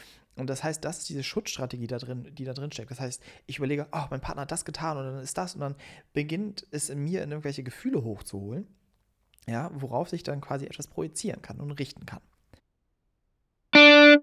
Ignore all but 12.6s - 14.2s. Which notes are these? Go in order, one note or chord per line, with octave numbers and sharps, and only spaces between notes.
D4